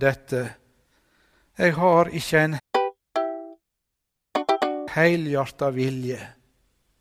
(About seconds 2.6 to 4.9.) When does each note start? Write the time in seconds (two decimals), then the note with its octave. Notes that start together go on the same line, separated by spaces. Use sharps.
2.74 G4 B4
3.16 E4 G4
4.35 D4 F#4
4.49 E4 G4
4.62 D4 F#4